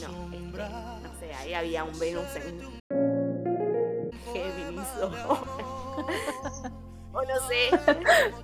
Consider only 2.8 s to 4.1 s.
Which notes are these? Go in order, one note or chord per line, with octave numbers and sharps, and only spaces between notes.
A#2 F3 G#3 C4 C#4
F4
G#4
A#4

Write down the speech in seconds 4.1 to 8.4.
Géminis o no sé.